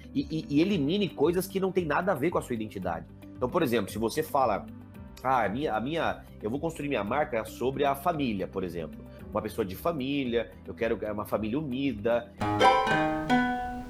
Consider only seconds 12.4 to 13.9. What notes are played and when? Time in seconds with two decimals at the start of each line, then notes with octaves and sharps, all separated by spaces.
12.41 G#2
12.60 A4 C5 D5 G5 B5
12.87 D#3 A3
13.30 B3